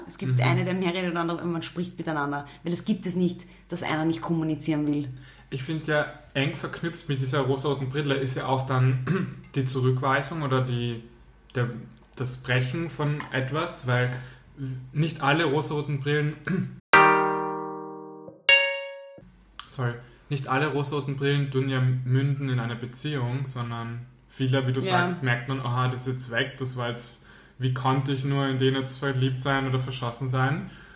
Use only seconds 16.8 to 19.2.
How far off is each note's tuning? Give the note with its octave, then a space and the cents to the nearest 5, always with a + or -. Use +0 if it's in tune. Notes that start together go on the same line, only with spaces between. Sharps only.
D#3 +0 G3 +0 G4 +0
C#5 +0 A#5 +5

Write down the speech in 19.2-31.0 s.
sorry, nicht alle rosaroten Brillen tun ja münden in eine Beziehung, sondern viele, wie du Ja. sagst, merkt man, aha, das ist jetzt weg, das war jetzt, wie konnte ich nur in den jetzt verliebt sein oder verschossen sein?